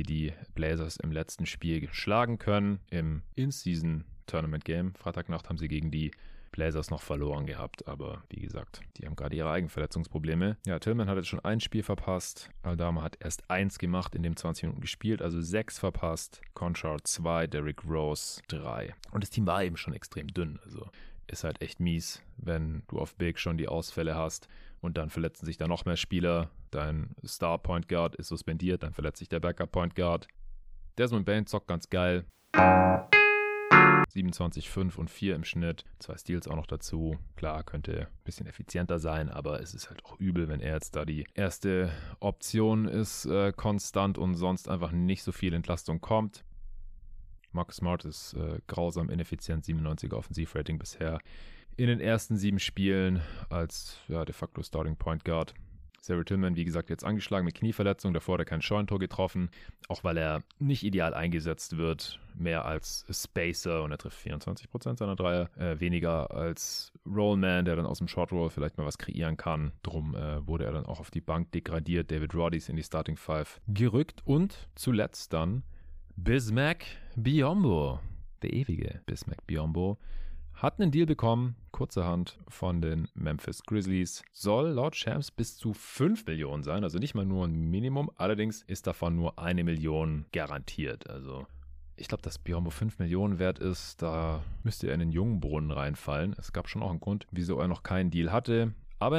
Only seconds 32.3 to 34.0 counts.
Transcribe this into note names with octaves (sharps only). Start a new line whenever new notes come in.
F#2 F3 A#3 D#4
G#4
D3 F#3 A#3 F4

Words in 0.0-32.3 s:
die Blazers im letzten Spiel geschlagen können im In-Season Tournament Game. Freitagnacht haben sie gegen die Blazers noch verloren gehabt, aber wie gesagt, die haben gerade ihre eigenen Verletzungsprobleme. Ja, Tillman hat jetzt schon ein Spiel verpasst. Aldama hat erst eins gemacht, in dem 20 Minuten gespielt, also sechs verpasst. Conchard zwei, Derrick Rose drei. Und das Team war eben schon extrem dünn, also ist halt echt mies, wenn du auf Big schon die Ausfälle hast und dann verletzen sich da noch mehr Spieler. Dein Star Point Guard ist suspendiert, dann verletzt sich der Backup Point Guard. Desmond Bain zockt ganz geil.